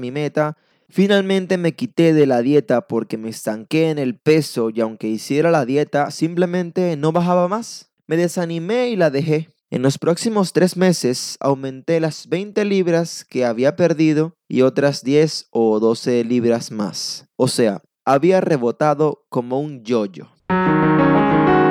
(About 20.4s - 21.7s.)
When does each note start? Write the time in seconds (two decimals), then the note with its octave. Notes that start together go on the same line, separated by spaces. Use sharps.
20.50 F#3
20.66 D#3
20.82 D#3
20.99 C#4
21.15 G#3
21.31 D#3
21.47 F#4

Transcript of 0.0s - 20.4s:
mi meta, Finalmente me quité de la dieta porque me estanqué en el peso y aunque hiciera la dieta simplemente no bajaba más. Me desanimé y la dejé. En los próximos tres meses aumenté las 20 libras que había perdido y otras 10 o 12 libras más. O sea, había rebotado como un yoyo.